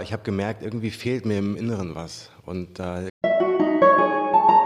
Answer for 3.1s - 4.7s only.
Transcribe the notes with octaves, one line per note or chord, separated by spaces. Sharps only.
E5
F#4
D#4
C#5
G#4
A5
A#5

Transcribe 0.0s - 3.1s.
ich habe gemerkt, irgendwie fehlt mir im Inneren was. Und da